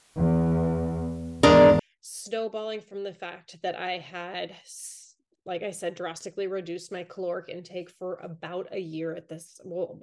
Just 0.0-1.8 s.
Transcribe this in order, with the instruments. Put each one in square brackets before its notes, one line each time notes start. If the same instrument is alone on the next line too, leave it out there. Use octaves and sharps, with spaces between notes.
[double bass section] E2
[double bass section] G#1 E2 [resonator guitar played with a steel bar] G#3 D4 A#4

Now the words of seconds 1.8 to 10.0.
snowballing from the fact that I had like I said, drastically reduced my caloric intake for about a year at this, well,